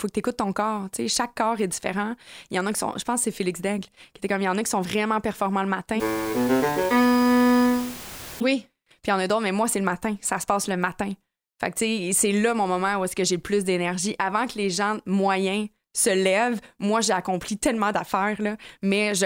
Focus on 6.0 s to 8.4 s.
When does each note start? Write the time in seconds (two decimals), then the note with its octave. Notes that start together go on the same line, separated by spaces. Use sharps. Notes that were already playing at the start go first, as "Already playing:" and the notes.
Already playing: A2
6.34 B2
6.48 C3
6.62 D3
6.77 F#3
6.91 B3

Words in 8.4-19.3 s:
Oui. Puis il y en a d'autres, mais moi, c'est le matin. Ça se passe le matin. Fait que, tu sais, c'est là mon moment où est-ce que j'ai plus d'énergie. Avant que les gens moyens se lèvent, moi, j'ai accompli tellement d'affaires, là, mais je